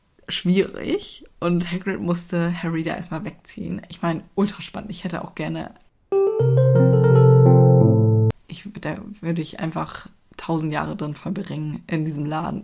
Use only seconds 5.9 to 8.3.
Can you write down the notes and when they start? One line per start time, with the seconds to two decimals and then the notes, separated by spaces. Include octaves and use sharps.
6.12 G4
6.27 A4
6.39 C3 A#4
6.57 C5
6.75 F3 C4 A#4
6.93 A4
7.04 A#4
7.10 C3
7.16 A4
7.45 F3 C4
7.81 A2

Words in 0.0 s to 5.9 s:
schwierig und Hagrid musste Harry da erstmal wegziehen. Ich meine, ultra spannend. Ich hätte auch gerne,